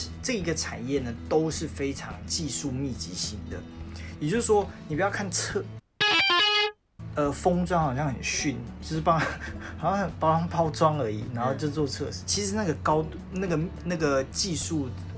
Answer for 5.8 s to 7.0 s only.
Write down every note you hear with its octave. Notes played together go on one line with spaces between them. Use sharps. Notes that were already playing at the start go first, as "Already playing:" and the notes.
G#4
E4
G5
F4
G#4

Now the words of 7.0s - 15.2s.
呃封装好像很逊，就是帮好像帮包装而已，然后就做测试。其实那个高度、那个那个技术